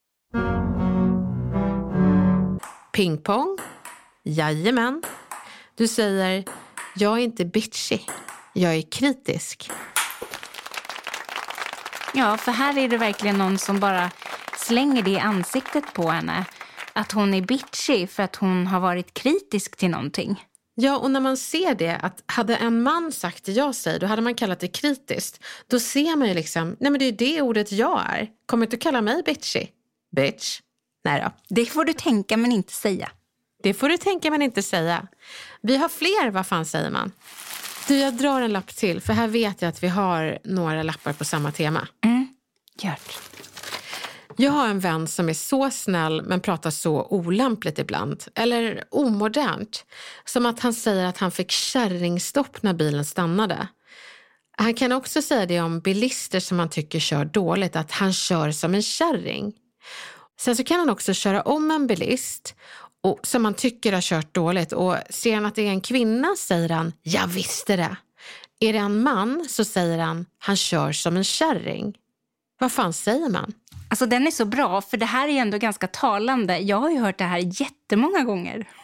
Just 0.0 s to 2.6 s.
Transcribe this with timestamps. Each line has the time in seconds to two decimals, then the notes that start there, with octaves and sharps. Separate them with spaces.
0.35 F#1 E2 B2 F#3 A#3
0.75 F#3 A#3
1.14 B1 B2
1.52 E3 G3
1.91 G1 G2 D3 F#3